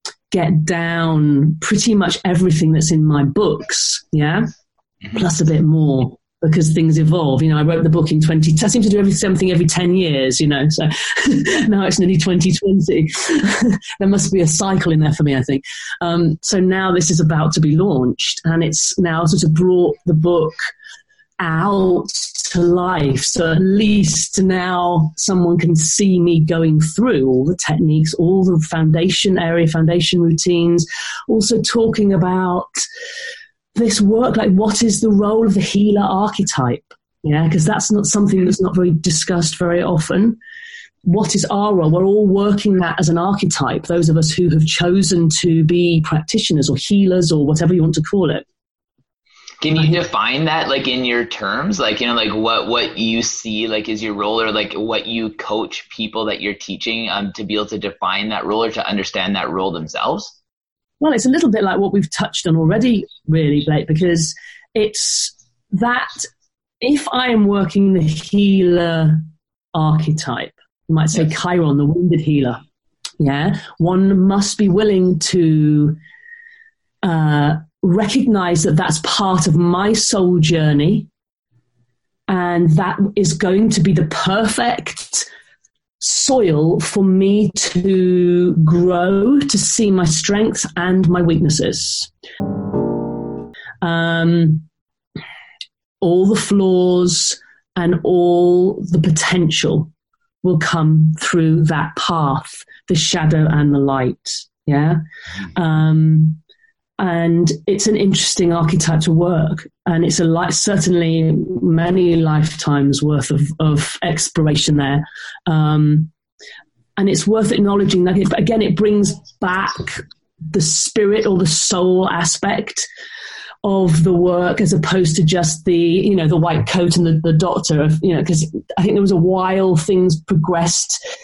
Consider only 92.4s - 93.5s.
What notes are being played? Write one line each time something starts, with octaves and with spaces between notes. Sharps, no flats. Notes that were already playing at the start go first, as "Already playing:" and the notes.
Already playing: A1 G2 D#3 G#3 C#4
C#2 C#3 F3 A#3 D4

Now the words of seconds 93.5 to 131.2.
Um, all the flaws and all the potential will come through that path, the shadow and the light. Yeah. Mm-hmm. Um, and it's an interesting archetype to work and it's a life certainly many lifetimes worth of, of exploration there um, and it's worth acknowledging that it, again it brings back the spirit or the soul aspect of the work as opposed to just the you know the white coat and the, the doctor of you know because i think there was a while things progressed